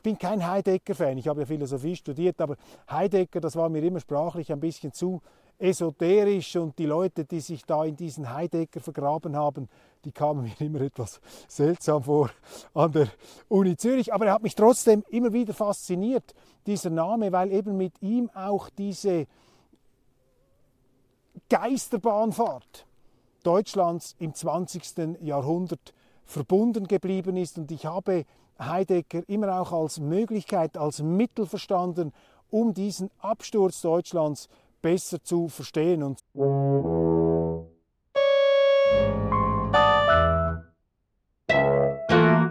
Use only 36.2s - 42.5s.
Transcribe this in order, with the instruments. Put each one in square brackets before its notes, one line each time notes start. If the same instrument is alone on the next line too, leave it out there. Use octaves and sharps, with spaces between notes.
[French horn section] C#3
E2
[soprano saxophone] C#5 [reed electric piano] D5
[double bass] A1 G#2
[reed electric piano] C6 C#6
[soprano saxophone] D5 [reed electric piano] F#5 A5 D#6
[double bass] E2 [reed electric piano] E5 E6 F#6
[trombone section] C#2 [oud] E5
[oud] E3 A#3 F#4 [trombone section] A3 F4